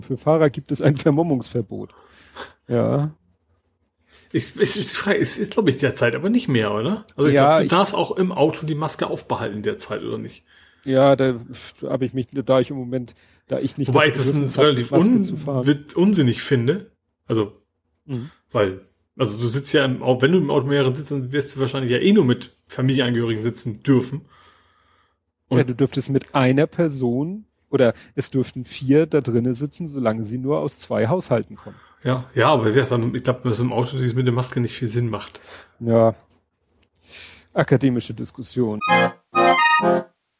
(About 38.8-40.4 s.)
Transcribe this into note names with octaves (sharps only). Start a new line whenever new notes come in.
D#6
A#2 F3 C4 G#5 C6
A#2 F3 C4 D#6
C6
A#5 D#6
C3 F3 G#3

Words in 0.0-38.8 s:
Für Fahrer gibt es ein Vermummungsverbot. Ja. Ich, es ist frei, es ist, glaube ich, derzeit aber nicht mehr, oder? Also ich ja, glaube, du ich, darfst auch im Auto die Maske aufbehalten derzeit, oder nicht? Ja, da habe ich mich, da ich im Moment, da ich nicht. Wobei ich das ein relativ un, unsinnig finde. Also, mhm. weil, also du sitzt ja im Auto, wenn du im Auto mehrere sitzt, dann wirst du wahrscheinlich ja eh nur mit Familienangehörigen sitzen dürfen. Und ja, du dürftest mit einer Person oder es dürften vier da drinnen sitzen, solange sie nur aus zwei Haushalten kommen. Ja, ja, aber ich glaube, dass im Auto mit der Maske nicht viel Sinn macht. Ja. Akademische Diskussion.